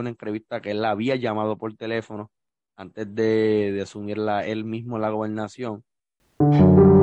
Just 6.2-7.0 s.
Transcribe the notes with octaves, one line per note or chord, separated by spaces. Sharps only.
D3
F#2
G3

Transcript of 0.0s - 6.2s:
en una entrevista que él la había llamado por teléfono antes de, de asumir la, él mismo la gobernación,